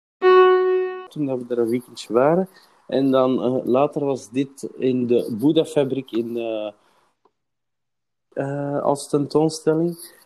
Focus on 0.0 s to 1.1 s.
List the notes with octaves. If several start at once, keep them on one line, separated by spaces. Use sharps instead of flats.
F#4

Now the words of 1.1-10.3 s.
toen we er een weekendje waren. En dan uh, later was dit in de Boeddha-fabriek in, uh, uh, als tentoonstelling.